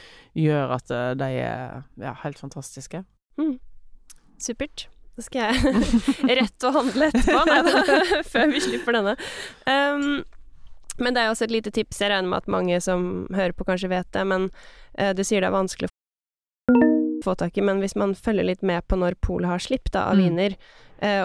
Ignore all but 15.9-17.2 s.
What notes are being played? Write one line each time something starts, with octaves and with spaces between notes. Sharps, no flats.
B3
A#4
D#4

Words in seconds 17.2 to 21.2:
å få tak i, men hvis man følger litt med på når Polet har slipp da, av mm. viner, uh,